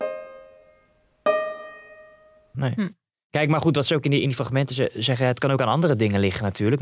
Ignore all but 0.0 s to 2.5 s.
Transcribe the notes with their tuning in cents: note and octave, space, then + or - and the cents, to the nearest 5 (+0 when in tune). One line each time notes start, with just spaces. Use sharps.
C5 +25 D#5 -10
D#5 +0 D6 +25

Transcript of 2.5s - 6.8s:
Nee. Hm. Kijk, maar goed, wat ze ook in die, in die fragmenten ze- zeggen, het kan ook aan andere dingen liggen natuurlijk.